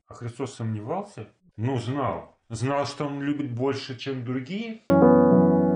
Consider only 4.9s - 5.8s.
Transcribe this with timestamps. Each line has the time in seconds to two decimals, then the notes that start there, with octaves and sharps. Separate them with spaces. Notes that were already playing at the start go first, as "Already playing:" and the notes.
Already playing: F#2 E3 C#4
5.02 B3
5.31 F#2 E3